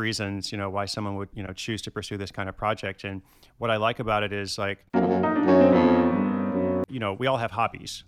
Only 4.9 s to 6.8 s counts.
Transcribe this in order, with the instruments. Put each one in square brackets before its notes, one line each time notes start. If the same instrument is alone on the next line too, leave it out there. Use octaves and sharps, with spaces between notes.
[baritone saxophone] F#2 [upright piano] A#3
[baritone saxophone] F2
F#2
[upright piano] D#4
D4
[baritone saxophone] F#2 [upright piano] C#4
[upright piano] C4
[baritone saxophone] F2 [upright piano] B3
[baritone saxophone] G2
F#2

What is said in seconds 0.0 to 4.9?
reasons you know why someone would you know choose to pursue this kind of project. And what i like about it is like